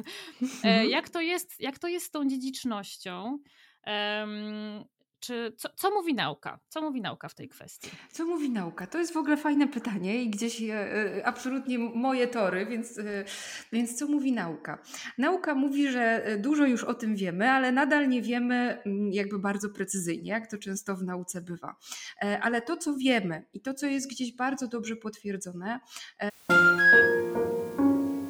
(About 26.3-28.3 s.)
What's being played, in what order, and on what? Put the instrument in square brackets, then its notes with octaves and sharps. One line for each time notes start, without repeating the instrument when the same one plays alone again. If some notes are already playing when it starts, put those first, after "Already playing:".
[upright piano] F3 [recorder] F6
[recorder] G#6
[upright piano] A#3
A#3
C#4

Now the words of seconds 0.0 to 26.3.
E, mhm. jak, to jest, jak to jest z tą dziedzicznością? Um, czy co, co, mówi nauka? Co mówi nauka w tej kwestii? Co mówi nauka? To jest w ogóle fajne pytanie i gdzieś e, e absolutnie moje tory, więc, e, więc co mówi nauka? Nauka mówi, że dużo już o tym wiemy, ale nadal nie wiemy jakby bardzo precyzyjnie, jak to często w nauce bywa. E, ale to, co wiemy i to, co jest gdzieś bardzo dobrze potwierdzone,